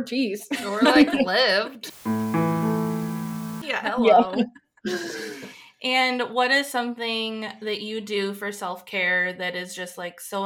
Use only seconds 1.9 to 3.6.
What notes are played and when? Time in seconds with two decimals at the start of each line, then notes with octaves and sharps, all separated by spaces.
2.05 A2
2.34 E3
2.63 A3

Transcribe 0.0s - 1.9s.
Jeez. Or like lived.